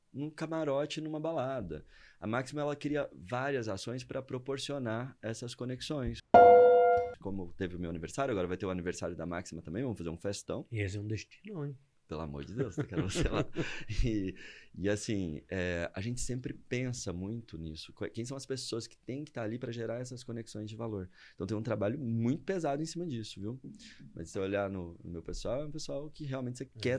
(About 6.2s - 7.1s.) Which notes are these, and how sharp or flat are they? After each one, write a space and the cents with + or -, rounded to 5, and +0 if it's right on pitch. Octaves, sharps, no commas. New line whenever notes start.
B4 +0 F5 +0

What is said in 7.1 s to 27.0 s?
Como teve o meu aniversário, agora vai ter o aniversário da Máxima também, vamos fazer um festão E esse é um destino, hein? pelo amor de Deus, eu quero você lá. E, e assim, é, a gente sempre pensa muito nisso. Qu- Quem são as pessoas que têm que estar ali para gerar essas conexões de valor? Então tem um trabalho muito pesado em cima disso, viu? Mas se você olhar no, no meu pessoal, é um pessoal que realmente você quer